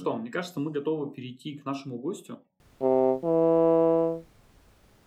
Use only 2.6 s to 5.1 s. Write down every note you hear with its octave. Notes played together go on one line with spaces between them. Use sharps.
C3
E3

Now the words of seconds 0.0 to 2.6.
что, мне кажется, мы готовы перейти к нашему гостю.